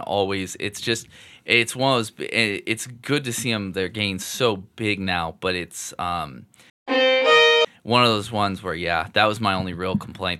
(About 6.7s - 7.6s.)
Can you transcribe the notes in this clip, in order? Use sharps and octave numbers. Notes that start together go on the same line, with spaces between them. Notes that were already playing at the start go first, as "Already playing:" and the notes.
C4
A#4 D#5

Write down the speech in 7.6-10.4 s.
one of those ones where yeah, that was my only real complaint.